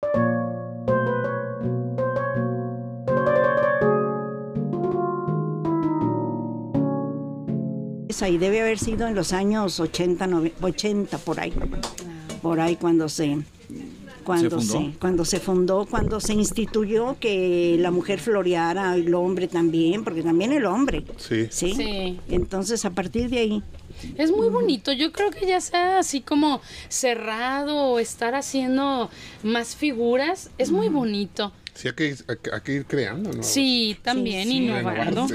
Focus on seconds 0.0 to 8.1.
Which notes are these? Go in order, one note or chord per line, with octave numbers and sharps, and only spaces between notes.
D5
A#2 F3 A#3 C#5
B2 F#3 A3 C5
B4
C#5
B2 F#3 A#3
C5
C#5
B2 F#3 A#3
C#3 F#3 A#3 C5
C#5
D5
C5
C#5
D5
C#5
C#3 F#3 A3 G#4
D3 G3 A#3
F4
F#4
F4
D#3 G#3
E4
D#4
A#2 F#3 A#3 D4
D3 F#3 A3 C#4
C#3 F3 A3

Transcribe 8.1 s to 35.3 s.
esa y debe haber sido en los años 80 80 por ahí. Por ahí cuando se cuando ¿Se, cuando se fundó, cuando se instituyó que la mujer floreara, el hombre también, porque también el hombre. Sí. Sí. Entonces, a partir de ahí. Es muy bonito. Yo creo que ya sea así como cerrado o estar haciendo más figuras, es muy bonito. Sí, hay que, hay que, ir creando, ¿no? Sí, también, innovando.